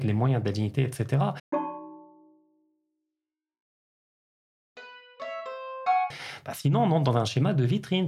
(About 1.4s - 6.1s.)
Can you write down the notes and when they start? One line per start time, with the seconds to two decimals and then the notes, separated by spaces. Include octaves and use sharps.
1.52 D#4 F#4 D5 A5 C#6
4.77 B4
5.20 C#5 E5
5.46 C5
5.86 F#5 G#5 C#6 F6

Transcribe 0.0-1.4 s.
les moyens de la dignité, etc.